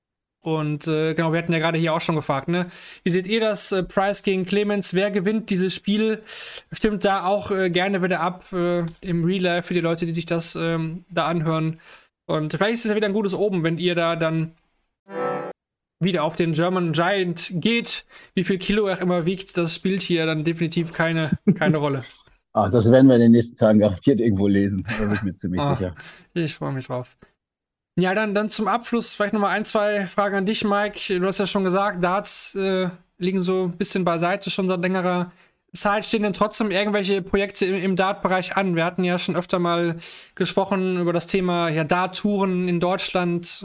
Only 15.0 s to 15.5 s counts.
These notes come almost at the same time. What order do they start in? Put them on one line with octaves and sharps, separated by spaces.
G3 E3 F#3 C4 D3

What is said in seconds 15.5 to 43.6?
wieder auf den German Giant geht. Wie viel Kilo er immer wiegt, das spielt hier dann definitiv keine, keine Rolle. Ach, das werden wir in den nächsten Tagen garantiert irgendwo lesen. Da bin ich mir ziemlich Ah. sicher. Ich freue mich drauf. Ja, dann, dann zum Abschluss vielleicht nochmal ein, zwei Fragen an dich, Mike. Du hast ja schon gesagt, Darts äh, liegen so ein bisschen beiseite schon seit längerer Zeit. Stehen denn trotzdem irgendwelche Projekte im, im Dart-Bereich an? Wir hatten ja schon öfter mal gesprochen über das Thema ja, Dart-Touren in Deutschland.